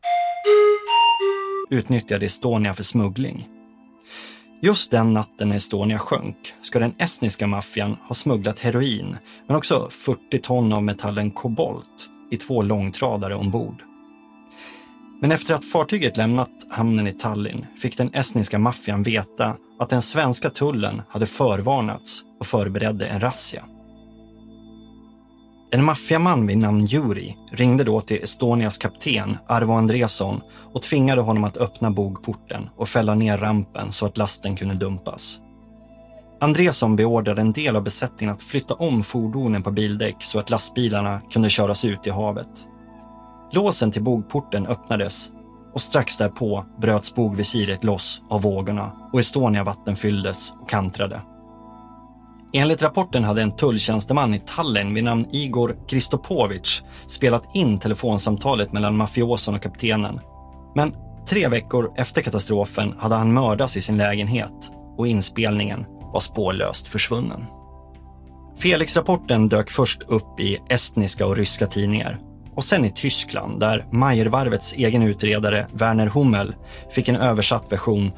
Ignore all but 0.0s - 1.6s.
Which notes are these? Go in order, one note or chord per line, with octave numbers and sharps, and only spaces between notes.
F5
G#4
A#5
G4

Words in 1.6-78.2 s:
utnyttjade Estonia för smuggling. Just den natten när Estonia sjönk ska den estniska maffian ha smugglat heroin, men också 40 ton av metallen kobolt i två långtradare ombord. Men efter att fartyget lämnat hamnen i Tallinn fick den estniska maffian veta att den svenska tullen hade förvarnats och förberedde en razzia. En maffiaman vid namn Juri ringde då till Estonias kapten Arvo Andresson och tvingade honom att öppna bogporten och fälla ner rampen så att lasten kunde dumpas. Andresson beordrade en del av besättningen att flytta om fordonen på bildäck så att lastbilarna kunde köras ut i havet. Låsen till bogporten öppnades och strax därpå bröts bogvisiret loss av vågorna och Estonia vatten fylldes och kantrade. Enligt rapporten hade en tulltjänsteman i Tallinn vid namn Igor Kristopovic spelat in telefonsamtalet mellan mafiosen och kaptenen. Men tre veckor efter katastrofen hade han mördats i sin lägenhet och inspelningen var spårlöst försvunnen. Felix-rapporten dök först upp i estniska och ryska tidningar och sen i Tyskland där Mayervarvets egen utredare Werner Hummel fick en översatt version